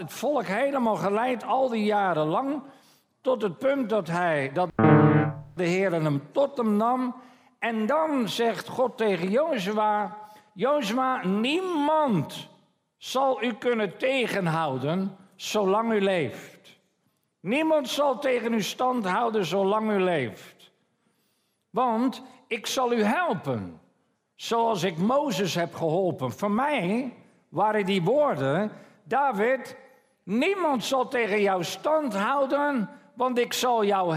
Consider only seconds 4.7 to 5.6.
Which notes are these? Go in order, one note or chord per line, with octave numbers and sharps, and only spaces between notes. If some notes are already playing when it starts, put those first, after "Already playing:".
A2 D3 D#3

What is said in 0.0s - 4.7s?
het volk helemaal geleid al die jaren lang. Tot het punt dat, hij, dat